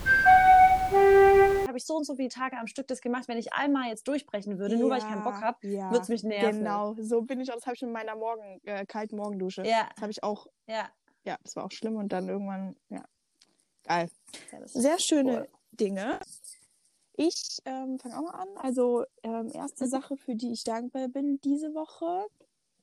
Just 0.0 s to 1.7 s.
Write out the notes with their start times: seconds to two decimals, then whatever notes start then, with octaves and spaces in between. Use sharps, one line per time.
0.07 G6
0.25 F#5
0.90 G4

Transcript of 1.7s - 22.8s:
habe ich so und so viele Tage am Stück das gemacht. Wenn ich einmal jetzt durchbrechen würde, ja, nur weil ich keinen Bock habe, ja, würde es mich nerven. Genau, so bin ich auch. Das habe ich mit meiner Morgen, äh, kalten Morgendusche. Ja. Das habe ich auch. Ja. Ja, das war auch schlimm und dann irgendwann, ja. Geil. Ja, Sehr schöne cool. Dinge. Ich ähm, fange auch mal an. Also ähm, erste. Sache, für die ich dankbar bin diese Woche,